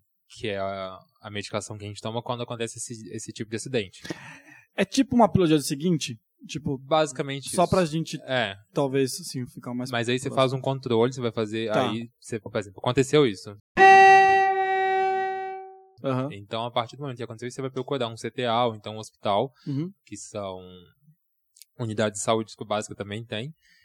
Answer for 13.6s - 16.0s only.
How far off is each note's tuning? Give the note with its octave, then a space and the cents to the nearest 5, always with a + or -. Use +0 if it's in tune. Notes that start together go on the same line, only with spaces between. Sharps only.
G4 -25
G4 -45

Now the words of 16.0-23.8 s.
Aham. Então, a partir do momento que aconteceu isso, você vai procurar um CTA ou então um hospital, Uhum. que são unidades de saúde básica também tem.